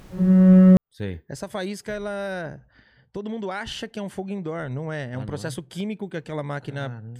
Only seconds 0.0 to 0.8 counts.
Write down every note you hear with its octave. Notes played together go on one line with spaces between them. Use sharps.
F#3